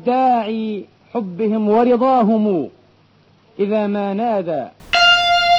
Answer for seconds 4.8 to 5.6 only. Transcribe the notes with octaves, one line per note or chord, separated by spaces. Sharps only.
F5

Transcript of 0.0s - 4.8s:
داعي حبهم ورضاهم. إذا ما نادى